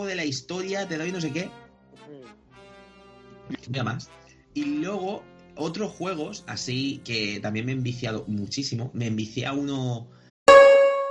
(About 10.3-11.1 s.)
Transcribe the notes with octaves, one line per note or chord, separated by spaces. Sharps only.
C#5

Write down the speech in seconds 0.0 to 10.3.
de la historia, te doy no sé qué, mira más. Y luego, otros juegos, así que también me he enviciado muchísimo. Me envicié a uno